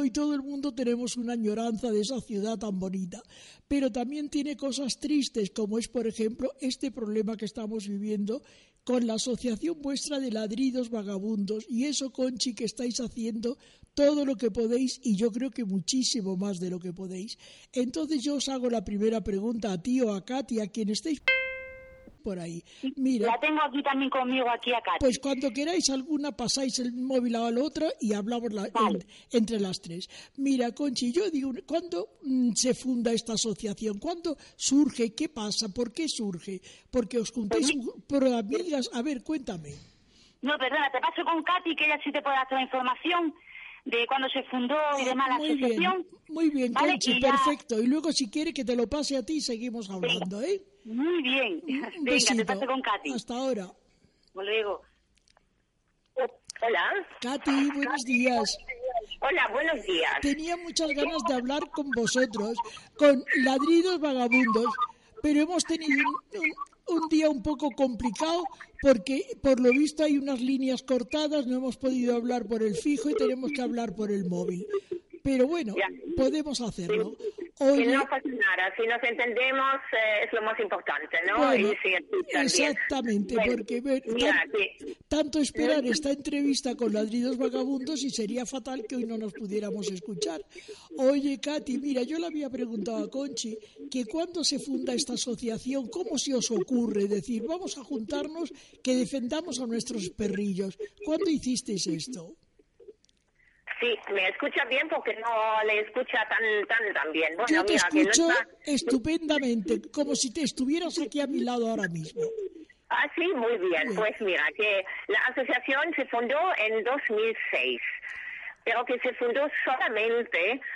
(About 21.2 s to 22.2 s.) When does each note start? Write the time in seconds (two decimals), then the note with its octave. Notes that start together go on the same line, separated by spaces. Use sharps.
21.28 C5